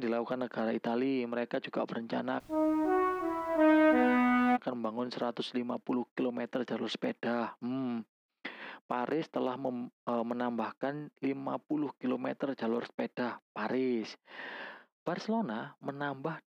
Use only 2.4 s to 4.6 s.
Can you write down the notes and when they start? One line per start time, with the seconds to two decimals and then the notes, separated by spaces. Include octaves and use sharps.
2.50 D#4
2.85 F#4
3.22 E4
3.56 D#4
3.92 B3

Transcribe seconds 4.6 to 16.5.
akan membangun 150 km jalur sepeda. Hmm. Paris telah mem, uh, menambahkan 50 km jalur sepeda. Paris. Barcelona menambah